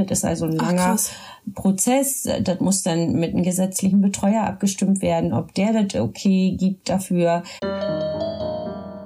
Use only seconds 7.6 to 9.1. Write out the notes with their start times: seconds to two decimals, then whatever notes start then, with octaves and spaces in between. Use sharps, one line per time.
7.62 G3 D5
7.81 D#5
7.88 D#3
8.01 D#5
8.14 G#2
8.20 E5
8.40 A#1 D#5
8.66 G3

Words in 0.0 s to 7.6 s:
Das ist also ein langer Prozess. Das muss dann mit einem gesetzlichen Betreuer abgestimmt werden, ob der das okay gibt dafür,